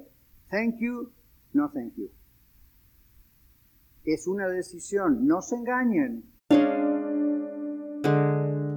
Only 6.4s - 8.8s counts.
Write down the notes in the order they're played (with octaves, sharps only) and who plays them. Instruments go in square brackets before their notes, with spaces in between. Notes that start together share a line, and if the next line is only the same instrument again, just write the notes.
[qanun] G#3 C#4 F5 [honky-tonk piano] D4
[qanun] D3 G#3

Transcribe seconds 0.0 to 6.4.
thank you, no thank you. Es una decisión. No se engañen.